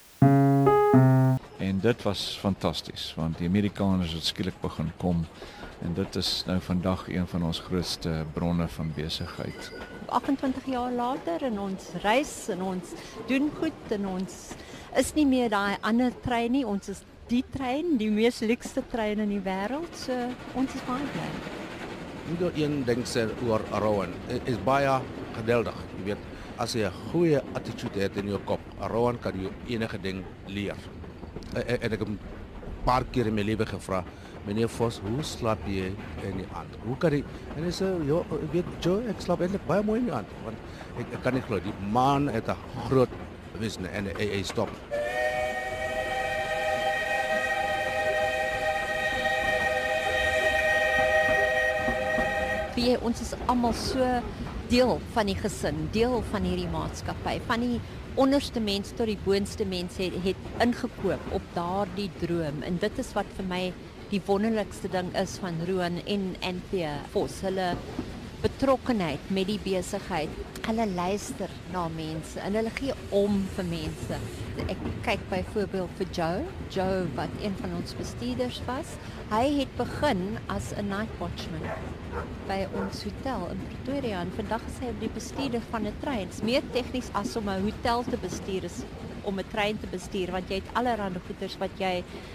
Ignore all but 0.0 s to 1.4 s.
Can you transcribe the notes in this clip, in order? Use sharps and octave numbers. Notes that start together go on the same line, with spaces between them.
C#3
G#4
C3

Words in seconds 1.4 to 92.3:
En dit was fantasties want die Amerikaners het skielik begin kom en dit is nou vandag een van ons grootste bronne van besigheid. 28 jaar later en ons reis en ons doen goed en ons is nie meer daai ander trein nie. Ons is die trein, die mees luukste trein in die wêreld. So ons is baie bly. Moet jy een ding sê oor Rowan. Is baie geweldig. Jy weet, as jy 'n goeie attitude het in jou kop, Rowan kan jy enige ding leer. En ek het 'n paar keer in my lewe gevra, meneer Vos, hoe slaap jy in die aand? Hoe kan jy En hy sê, "Ja, ek weet, Joe, ek slaap eintlik baie mooi in die aand, want ek, ek kan nie glo die man het 'n groot visie en hy, hy stop. Wie ons is almal so deel van die gesin, deel van hierdie maatskappy, van die onderste mens tot die boonste mens het, het ingekoop op daardie droom en dit is wat vir my die wonderlikste ding is van Roan en Anthea Vos. Hulle betrokkenheid met die besigheid. Hulle luister na mense en hulle gee om vir mense. Ek kyk byvoorbeeld vir Joe, Joe wat een van ons bestuurders was. Hy het begin as 'n night watchman by ons hotel in Pretoria en vandag is hy die bestuurder van 'n trein. Dit is meer tegnies as om 'n hotel te bestuur is om 'n trein te bestuur want jy het allerlei goeders wat jy